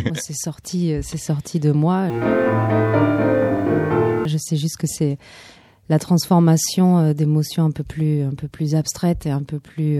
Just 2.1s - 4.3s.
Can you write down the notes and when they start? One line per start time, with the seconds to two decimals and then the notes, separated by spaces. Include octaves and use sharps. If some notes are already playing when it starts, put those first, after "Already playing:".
Already playing: A#2
2.22 A3 C4 D#4
2.46 A2
2.70 A3 D#4
2.94 D3 A#4 D5
3.18 A3 C4 D#4
3.42 G2
3.66 D#3 A3
3.90 A#2 A4